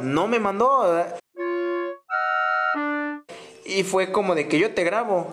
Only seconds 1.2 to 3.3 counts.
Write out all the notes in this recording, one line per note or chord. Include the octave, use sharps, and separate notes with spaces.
F4 C#5
D#5 F#5 E6 F6
D4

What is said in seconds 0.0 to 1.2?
No me mandó.